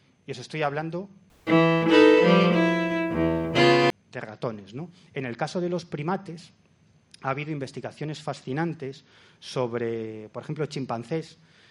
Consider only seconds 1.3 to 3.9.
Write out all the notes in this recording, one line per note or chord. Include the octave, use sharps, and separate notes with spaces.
E3
D#4 A4 B4
F3 G3
E4
E2
C#3 B3 F4